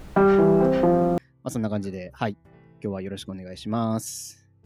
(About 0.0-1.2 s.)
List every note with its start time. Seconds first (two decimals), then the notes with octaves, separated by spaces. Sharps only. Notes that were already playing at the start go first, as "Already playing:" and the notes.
0.16 G3
0.38 E3
0.60 C4
0.83 F3